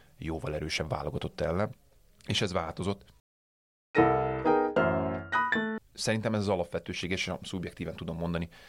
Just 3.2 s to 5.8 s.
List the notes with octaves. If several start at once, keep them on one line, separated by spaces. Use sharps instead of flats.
C2 E4 A4 A#4 A#6 D#7
B3 D#4 G#4 A#4 G5
A1 F#2 C5 E5 F6
B5 D#6 F#6 A#6
A3 A6